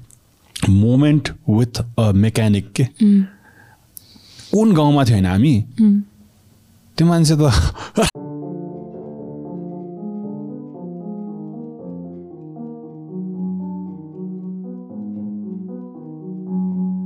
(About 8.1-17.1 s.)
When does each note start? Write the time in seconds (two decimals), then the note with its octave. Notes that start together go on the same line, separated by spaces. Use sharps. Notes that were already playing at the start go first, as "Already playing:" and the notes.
8.15 D3
8.42 F3
8.67 D2
8.94 D2
9.19 D3
9.45 F3
9.71 F3
9.97 G#3
10.23 D3
10.48 B3
10.74 F3
11.00 G#3
11.27 D#3
11.53 A#3
11.79 F2
12.04 F4
12.30 D#3
12.56 A#3
12.83 D#3
13.08 F#3
13.34 F#2
13.60 D4
13.86 D#3
14.13 F#3
14.38 F#3
14.64 B3
14.90 G#2
15.16 G#2
15.43 F#3
15.68 B3
15.94 D#3
16.20 F#3
16.46 F#2
16.72 F#2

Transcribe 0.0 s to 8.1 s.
moment with a mechanic के? कुन गाउँमा थियो होइन हामी त्यो मान्छे त